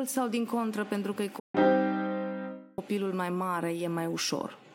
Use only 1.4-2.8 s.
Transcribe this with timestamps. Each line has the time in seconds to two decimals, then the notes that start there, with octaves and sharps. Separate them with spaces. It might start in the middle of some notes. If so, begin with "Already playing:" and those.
1.54 G3 C4 D#4 G4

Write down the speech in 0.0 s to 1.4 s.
sau din contră pentru că e